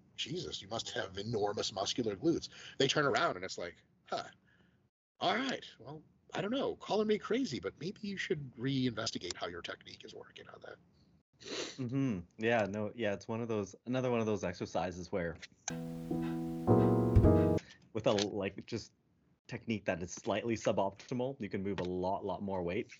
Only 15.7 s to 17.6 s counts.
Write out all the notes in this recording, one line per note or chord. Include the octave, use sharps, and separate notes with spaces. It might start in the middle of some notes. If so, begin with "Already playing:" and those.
Already playing: E3 B3 E4
E3 B3 E4 B4
A#2 F#3 B3 E4 G#4
G#2
F#2 E3 A#3 D#4 G#4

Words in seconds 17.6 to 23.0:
with a like just technique that is slightly suboptimal, you can move a lot, lot more weight.